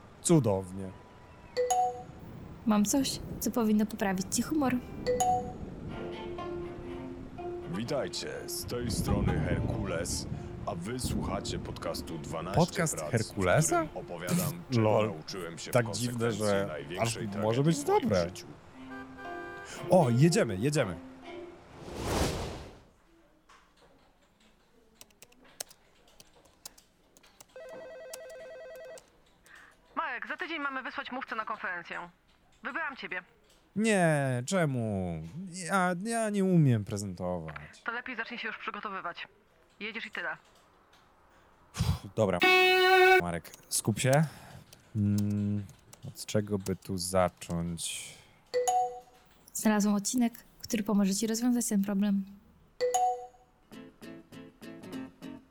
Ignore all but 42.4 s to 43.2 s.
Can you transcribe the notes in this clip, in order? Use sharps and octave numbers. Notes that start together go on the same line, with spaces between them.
F#4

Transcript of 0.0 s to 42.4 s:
cudownie. Mam coś, co powinno poprawić ci humor. Witajcie, z tej strony Herkules a wy słuchacie podcastu 12 Podcast prac, Herkulesa? opowiadam, czego Lol. nauczyłem się Tak w dziwne, że aż może być dobre. O, jedziemy, jedziemy. Marek, za tydzień mamy wysłać mówcę na konferencję. Wybrałam ciebie. Nie, czemu? Ja, ja nie umiem prezentować. To lepiej zacznij się już przygotowywać. Jedziesz i tyle. Dobra,